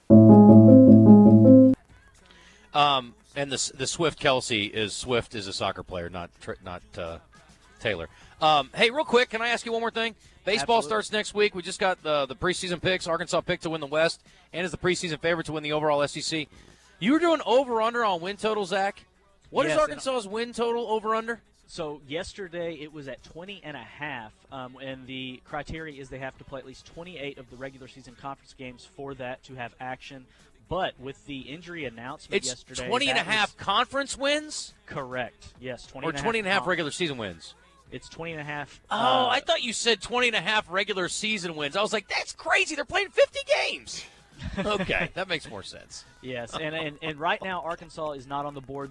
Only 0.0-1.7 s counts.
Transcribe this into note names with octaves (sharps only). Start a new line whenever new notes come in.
A2
G#3
A2
C4
A2
G#3
A2
C4